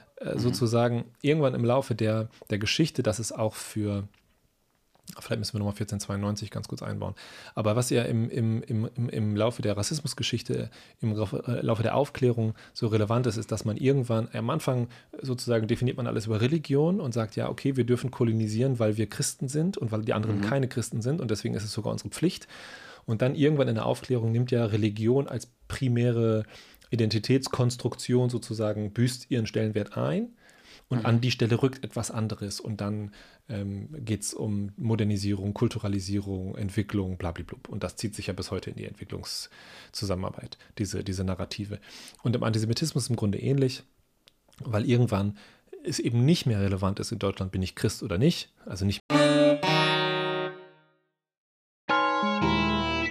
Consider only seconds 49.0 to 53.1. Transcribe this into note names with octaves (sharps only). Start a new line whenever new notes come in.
D3 C#4 D4
D#3 F#3
D#4 B4 C#5 G#5 A5 C6 F6
G#3
D#1 D#2 E4 A#5